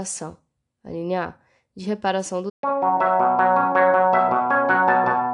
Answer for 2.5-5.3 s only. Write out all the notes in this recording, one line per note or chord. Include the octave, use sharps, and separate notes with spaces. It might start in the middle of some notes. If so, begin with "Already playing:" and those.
C#4
F#3
F#3 E5
B2
F#3
C#4
F#3 C#5
F#3
B2 E5
B2
C#4 C#5
F#3 F#5
B2 A5
B2 A5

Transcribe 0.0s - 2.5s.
ação. A linha A. De reparação do